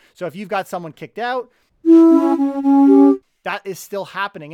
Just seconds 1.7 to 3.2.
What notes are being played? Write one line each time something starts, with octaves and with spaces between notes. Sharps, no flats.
E4
C#4
C#4
C#4
G4